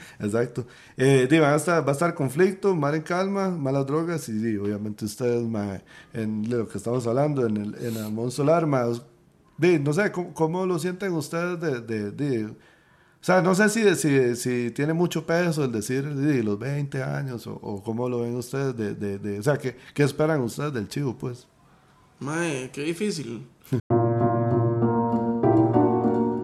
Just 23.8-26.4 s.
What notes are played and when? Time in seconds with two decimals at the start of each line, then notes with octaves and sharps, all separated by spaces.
23.90 A#2
24.20 A#2
24.51 A#2
24.82 A#3
25.13 A#3
25.43 A#2 E4 G4
25.73 A#3 D4 F#4
26.04 A#3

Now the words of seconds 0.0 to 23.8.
exacto. Eh, di, van a estar, va a estar conflicto, mar en calma, malas drogas y di, obviamente ustedes, mae, en lo que estamos hablando, en el, en Mon Solar, mae, no sé, ¿cómo, cómo lo sienten ustedes de, de, de- o sea, no sé si, si, si tiene mucho peso el decir los 20 años o, o cómo lo ven ustedes, de, de, de- o sea, ¿qué, ¿qué esperan ustedes del chivo, pues? Mae, qué difícil.